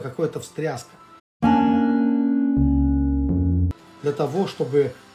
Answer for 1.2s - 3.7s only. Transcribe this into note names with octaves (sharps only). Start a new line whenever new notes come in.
A#3 C#4 D4
C#2
F2